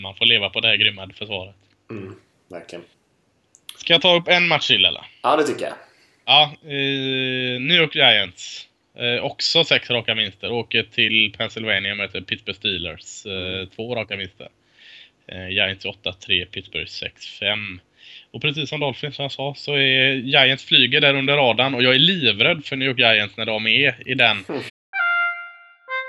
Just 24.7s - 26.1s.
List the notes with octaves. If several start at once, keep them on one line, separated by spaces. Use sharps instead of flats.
G5
F5
C5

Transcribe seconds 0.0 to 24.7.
Man får leva på det här grymma försvaret. Mm, verkligen. Ska jag ta upp en match till eller? Ja, det tycker jag. Ja, eh, New York Giants. Eh, också sex raka vinster. Åker till Pennsylvania och möter Pittsburgh Steelers. Eh, mm. Två raka vinster. Eh, Giants 8-3, Pittsburgh 6-5. Och precis som Dolphins som jag sa så är Giants flyger där under radarn och jag är livrädd för New York Giants när de är i den.